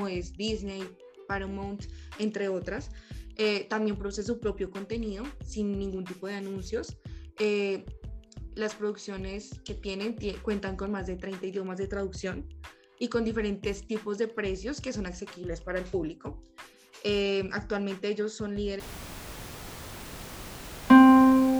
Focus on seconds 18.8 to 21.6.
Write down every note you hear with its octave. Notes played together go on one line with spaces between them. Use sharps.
C4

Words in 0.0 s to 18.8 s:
es Disney, Paramount, entre otras. Eh, también produce su propio contenido sin ningún tipo de anuncios. Eh, las producciones que tienen cuentan con más de 30 idiomas de traducción y con diferentes tipos de precios que son asequibles para el público. Eh, actualmente ellos son líder